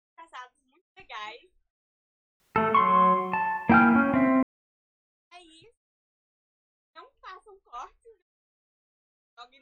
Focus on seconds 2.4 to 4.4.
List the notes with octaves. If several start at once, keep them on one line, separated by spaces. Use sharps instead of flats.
A3 A4
F#3 C6 C#6
A5
A#3 E4 G5 G#5 F6
C#4
C4 E5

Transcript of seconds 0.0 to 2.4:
engraçados, muito legais.